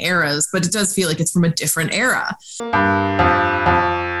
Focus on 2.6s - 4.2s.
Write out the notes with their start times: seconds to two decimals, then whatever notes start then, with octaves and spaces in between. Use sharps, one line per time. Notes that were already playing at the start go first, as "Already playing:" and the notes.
Already playing: A#3
2.73 G2
3.19 F2
3.66 F2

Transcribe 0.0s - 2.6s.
eras but it does feel like it's from a different era.